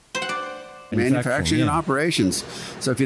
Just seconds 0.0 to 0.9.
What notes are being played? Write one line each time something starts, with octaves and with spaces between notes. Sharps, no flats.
C5
F#5
D5